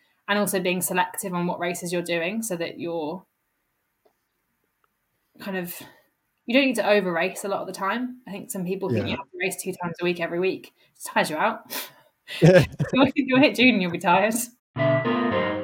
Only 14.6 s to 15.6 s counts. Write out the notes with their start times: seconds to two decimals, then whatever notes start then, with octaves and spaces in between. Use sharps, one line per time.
14.76 B2 D3 E5
15.05 A3 B3 F4 A#4
15.31 G#2 F#3 D#4 G4 C5